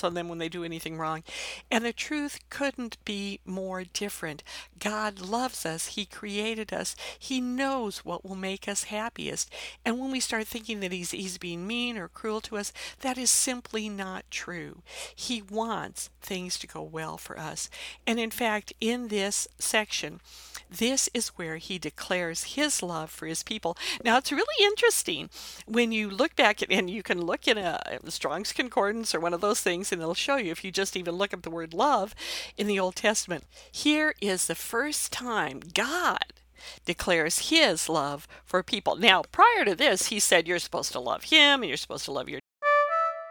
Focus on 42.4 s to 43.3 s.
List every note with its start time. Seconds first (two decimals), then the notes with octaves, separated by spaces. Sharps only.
42.64 D5
42.91 E5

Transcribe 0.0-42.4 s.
on them when they do anything wrong. And the truth couldn't be more different. God loves us. He created us. He knows what will make us happiest. And when we start thinking that he's, he's being mean or cruel to us, that is simply not true. He wants things to go well for us. And in fact, in this section, this is where he declares his love for his people. Now, it's really interesting when you look back at, and you can look in a, a Strong's Concordance or one of those things, and it'll show you if you just even look up the word love in the Old Testament. Here is the first time God declares his love for people. Now, prior to this, he said you're supposed to love him and you're supposed to love your